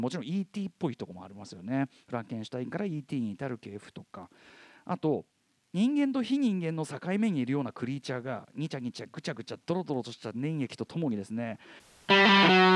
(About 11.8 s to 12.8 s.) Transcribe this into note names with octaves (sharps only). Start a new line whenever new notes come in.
G3
A3
G3
E3
F#3